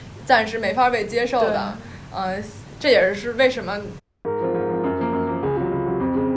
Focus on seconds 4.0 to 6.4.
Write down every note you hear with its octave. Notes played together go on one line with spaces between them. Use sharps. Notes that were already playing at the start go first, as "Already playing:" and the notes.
G#2 A#4
F3 C4 F4
G#2
F3 C4 F4
F#2
F3 A#3
F#2
F3 A#3
C#2 G#4
C3 F#3 F4
C#2
C3 F#3
F2 C4
C#3 G#3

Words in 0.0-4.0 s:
暂时没法被接受的。嗯。这也是为什么